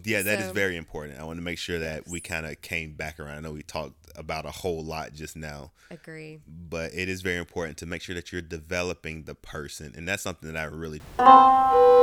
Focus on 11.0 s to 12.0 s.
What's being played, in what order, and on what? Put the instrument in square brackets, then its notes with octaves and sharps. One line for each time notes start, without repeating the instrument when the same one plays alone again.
[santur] B3
[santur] C4 [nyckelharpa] C5
[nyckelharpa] B4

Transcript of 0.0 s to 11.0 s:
yeah, that is So- very important. I want to make sure that we kind of came back around. I know we talked about a whole lot just now, Agree. but it is very important to make sure that you're developing the person, and that's something that I really